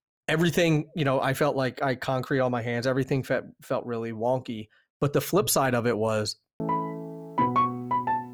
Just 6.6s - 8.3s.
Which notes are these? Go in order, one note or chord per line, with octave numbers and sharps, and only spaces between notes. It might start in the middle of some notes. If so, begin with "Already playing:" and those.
Already playing: E3 A3 C#4
B5
B2 B3 B5
C#6
B5
A5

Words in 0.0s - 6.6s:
everything, you know, I felt like I concrete on my hands. Everything felt felt really wonky. But the flip side of it was